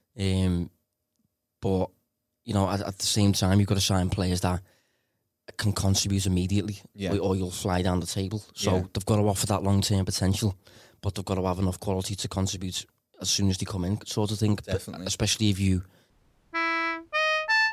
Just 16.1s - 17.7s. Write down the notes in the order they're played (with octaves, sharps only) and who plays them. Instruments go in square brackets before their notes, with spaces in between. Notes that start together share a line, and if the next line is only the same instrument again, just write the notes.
[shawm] E4
D#5
A5